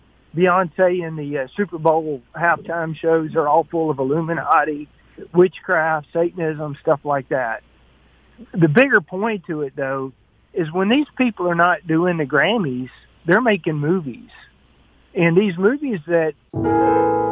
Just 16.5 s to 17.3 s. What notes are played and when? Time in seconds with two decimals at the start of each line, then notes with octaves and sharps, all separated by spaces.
16.53 A1 A2 E3
16.64 G#4 A#4
16.81 C5
16.86 A4 B4